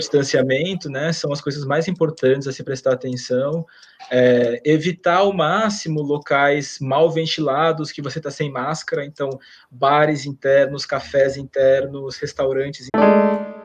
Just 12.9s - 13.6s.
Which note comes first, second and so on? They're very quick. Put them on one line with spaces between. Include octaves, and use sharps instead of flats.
A3 D5 G#3